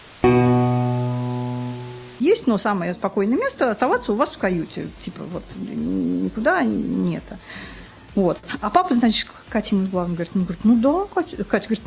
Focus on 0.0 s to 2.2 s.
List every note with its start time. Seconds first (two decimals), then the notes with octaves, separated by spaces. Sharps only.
0.24 B2 F#4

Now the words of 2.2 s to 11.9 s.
есть, но самое спокойное место оставаться у вас в каюте. Типа вот никуда не это. Вот. А папа, значит, к Кате ему главное говорит, ну, говорит, ну да, Катя, Катя говорит,